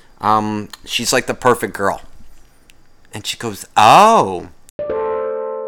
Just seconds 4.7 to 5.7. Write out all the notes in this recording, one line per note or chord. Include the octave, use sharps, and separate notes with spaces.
D5
A4 C5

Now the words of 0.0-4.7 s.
Um, she's like the perfect girl." And she goes, "Oh,